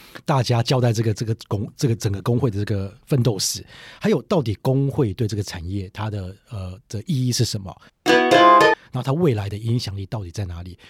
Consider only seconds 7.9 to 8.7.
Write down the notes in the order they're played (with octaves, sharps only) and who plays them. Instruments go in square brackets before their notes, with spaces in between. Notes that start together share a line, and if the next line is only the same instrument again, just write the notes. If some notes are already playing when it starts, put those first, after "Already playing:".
[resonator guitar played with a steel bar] B3 E4 F#4
[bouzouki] G#3 C5 [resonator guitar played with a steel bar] E4 F4
[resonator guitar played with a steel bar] A4 A#4 D#5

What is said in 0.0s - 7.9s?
大家交代这个这个公这个整个工会的这个奋斗史，还有到底工会对这个产业它的呃的意义是什么，